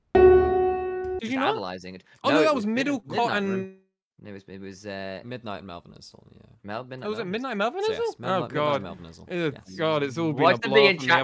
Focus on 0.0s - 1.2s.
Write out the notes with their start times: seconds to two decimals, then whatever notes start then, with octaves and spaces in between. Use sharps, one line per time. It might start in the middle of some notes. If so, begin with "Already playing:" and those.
0.15 F#4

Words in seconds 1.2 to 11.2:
Did just you not? analyzing it. Oh, no, it that was Mid- Middle Midnight Room. Cotton. It was. It was. Uh, Midnight Melvinism. Yeah. Mel. Midnight Oh, was it Melvins. Midnight Melvinism? Yes, oh, Midnight, God. Midnight Melvinism. Eh, Yes. God, it's all been Watch a them be blur in for me. chat